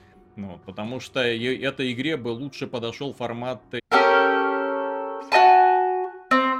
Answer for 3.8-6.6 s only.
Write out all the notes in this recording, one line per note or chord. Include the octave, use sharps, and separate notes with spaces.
C#4 G4 A4 A#4
F#4 D#5 G#5 A5
C4